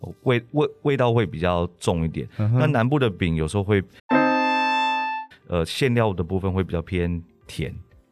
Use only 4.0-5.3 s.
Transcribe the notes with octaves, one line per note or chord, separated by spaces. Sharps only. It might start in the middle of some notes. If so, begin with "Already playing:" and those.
C4 D#4 C5 A5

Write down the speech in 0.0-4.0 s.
味味味道会比较重一点。嗯、那南部的饼有时候会